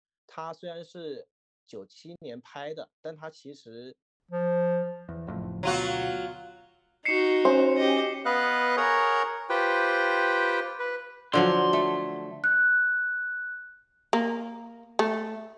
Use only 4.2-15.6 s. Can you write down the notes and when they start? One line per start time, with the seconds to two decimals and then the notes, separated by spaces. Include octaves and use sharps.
4.31 F3
5.09 E2
5.27 F#1 F2 A2
5.63 D2 B2 F#3 F4 F#4
7.05 D#4 F#4 C7 C#7 E7
7.45 C#4 C5
7.77 G4 D#5
8.25 B3 B4 D#5 F5 F#6
8.77 G#4 A#4 C#5 F#5 A#5
9.50 F4 G4 B4 C5 G5
10.79 B4
11.33 D3 F3 F#3 C6
11.73 A3
12.44 F#6
14.13 A#3
14.99 A3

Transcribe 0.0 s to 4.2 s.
它虽然是九七年拍的，但它其实